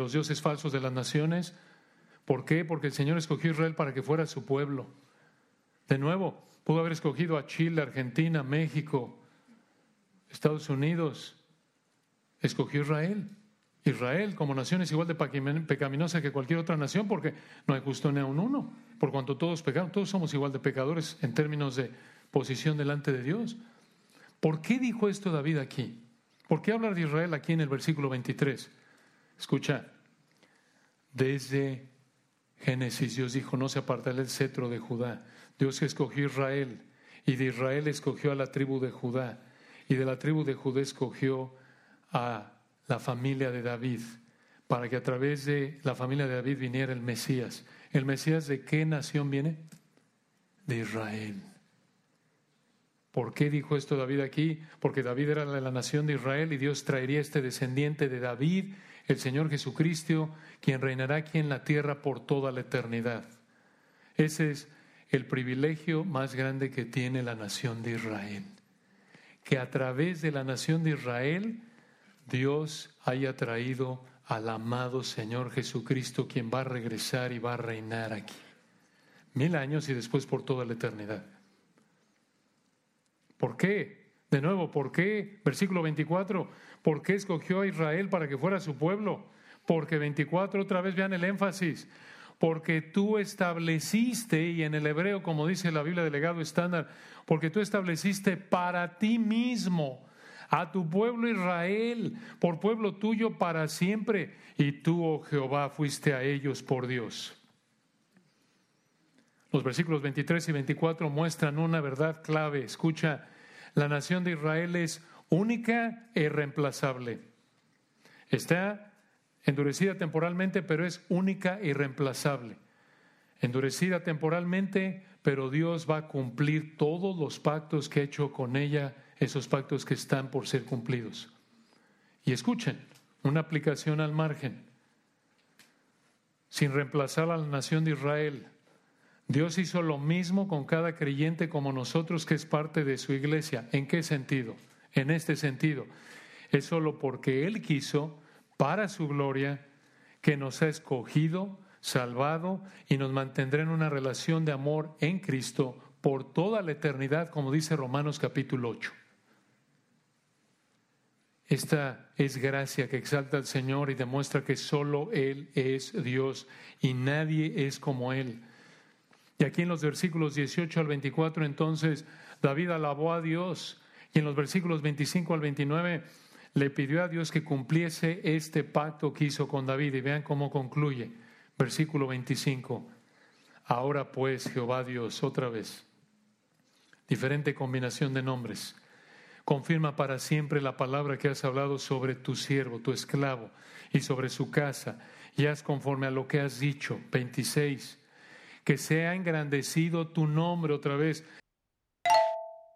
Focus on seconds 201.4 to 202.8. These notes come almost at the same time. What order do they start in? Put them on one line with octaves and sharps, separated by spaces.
F5 A5 E5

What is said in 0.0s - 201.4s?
los dioses falsos de las naciones. ¿Por qué? Porque el Señor escogió a Israel para que fuera su pueblo. De nuevo, pudo haber escogido a Chile, Argentina, México, Estados Unidos. Escogió Israel. Israel como nación es igual de pecaminosa que cualquier otra nación porque no hay justo ni un uno. Por cuanto todos pecaron, todos somos igual de pecadores en términos de posición delante de Dios. ¿Por qué dijo esto David aquí? ¿Por qué hablar de Israel aquí en el versículo 23? Escucha, desde Génesis, Dios dijo, no se apartará el cetro de Judá. Dios escogió a Israel y de Israel escogió a la tribu de Judá y de la tribu de Judá escogió a la familia de David para que a través de la familia de David viniera el Mesías. ¿El Mesías de qué nación viene? De Israel. ¿Por qué dijo esto David aquí? Porque David era de la nación de Israel y Dios traería este descendiente de David el Señor Jesucristo, quien reinará aquí en la tierra por toda la eternidad. Ese es el privilegio más grande que tiene la nación de Israel. Que a través de la nación de Israel Dios haya traído al amado Señor Jesucristo, quien va a regresar y va a reinar aquí. Mil años y después por toda la eternidad. ¿Por qué? De nuevo, ¿por qué? Versículo 24, ¿por qué escogió a Israel para que fuera su pueblo? Porque 24, otra vez vean el énfasis, porque tú estableciste, y en el hebreo, como dice la Biblia de legado estándar, porque tú estableciste para ti mismo a tu pueblo Israel, por pueblo tuyo para siempre, y tú, oh Jehová, fuiste a ellos por Dios. Los versículos 23 y 24 muestran una verdad clave. Escucha, la nación de Israel es única e irreemplazable. Está endurecida temporalmente, pero es única e irreemplazable. endurecida temporalmente, pero Dios va a cumplir todos los pactos que ha hecho con ella, esos pactos que están por ser cumplidos. Y escuchen, una aplicación al margen, sin reemplazar a la nación de Israel. Dios hizo lo mismo con cada creyente como nosotros que es parte de su iglesia. ¿En qué sentido? En este sentido. Es solo porque Él quiso, para su gloria, que nos ha escogido, salvado y nos mantendrá en una relación de amor en Cristo por toda la eternidad, como dice Romanos capítulo 8. Esta es gracia que exalta al Señor y demuestra que solo Él es Dios y nadie es como Él. Y aquí en los versículos 18 al 24 entonces David alabó a Dios y en los versículos 25 al 29 le pidió a Dios que cumpliese este pacto que hizo con David. Y vean cómo concluye. Versículo 25. Ahora pues, Jehová Dios, otra vez, diferente combinación de nombres, confirma para siempre la palabra que has hablado sobre tu siervo, tu esclavo, y sobre su casa, y haz conforme a lo que has dicho. 26. Que sea engrandecido tu nombre otra vez,